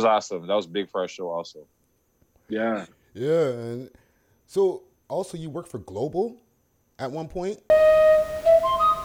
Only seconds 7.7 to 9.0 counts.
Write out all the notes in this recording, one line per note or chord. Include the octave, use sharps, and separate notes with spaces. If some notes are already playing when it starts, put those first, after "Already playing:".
Already playing: D#5
E5
C6
D#6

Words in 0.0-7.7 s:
awesome. That was big for our show, also. Yeah. Yeah. So also you worked for Global at one point?